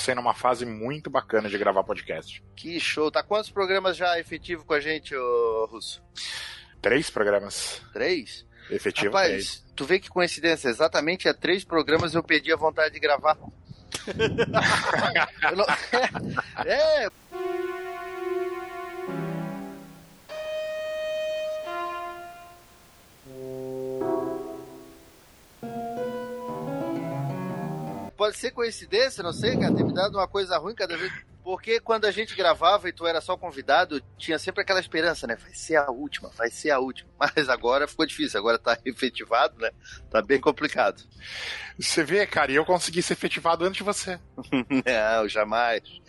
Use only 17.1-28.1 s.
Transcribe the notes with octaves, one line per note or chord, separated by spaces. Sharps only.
F4 F#4
E3 G3 C#4
D#5
F4
C3
E4 F#4 G#4
A#3
B4
D#2
C#4
E4
E3
C#3
F#3
D#2
G2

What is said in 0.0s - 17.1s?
sendo uma fase muito bacana de gravar podcast. Que show. Tá quantos programas já efetivo com a gente, ô Russo? Três programas Três? efetivos. três. Rapaz, tu vê que coincidência. Exatamente há três programas eu perdi a vontade de gravar. Não- É,